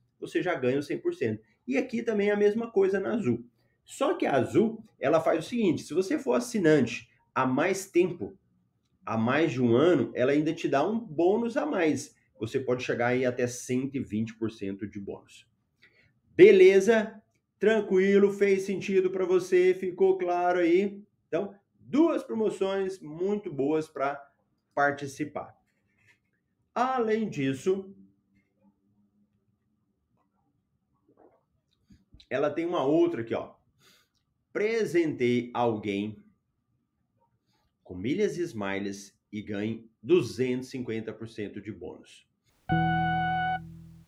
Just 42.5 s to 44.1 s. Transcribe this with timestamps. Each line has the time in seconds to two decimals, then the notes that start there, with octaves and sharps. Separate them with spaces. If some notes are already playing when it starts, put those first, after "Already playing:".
42.69 E1 E3 F#5